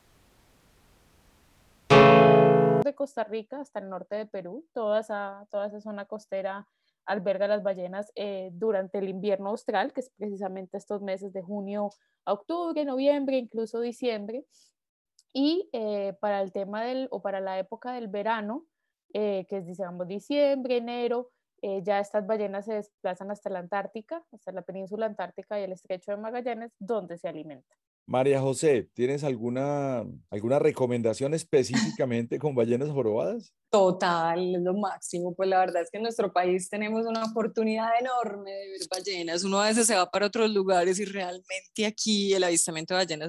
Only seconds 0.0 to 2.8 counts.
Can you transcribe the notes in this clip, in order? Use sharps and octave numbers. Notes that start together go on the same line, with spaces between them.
C#3 E3 A3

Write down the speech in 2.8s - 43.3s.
de Costa Rica hasta el norte de Perú. Toda esa, toda esa zona costera alberga las ballenas durante el invierno austral, que es precisamente estos meses de junio a octubre, noviembre, incluso diciembre. Y eh, para el tema del, o para la época del verano, eh, que es, digamos, diciembre, enero, eh, ya estas ballenas se desplazan hasta la Antártica, hasta la península antártica y el estrecho de Magallanes, donde se alimentan. María José, ¿tienes alguna, alguna recomendación específicamente con ballenas jorobadas? Total, es lo máximo. Pues la verdad es que en nuestro país tenemos una oportunidad enorme de ver ballenas. Uno a veces se va para otros lugares y realmente aquí el avistamiento de ballenas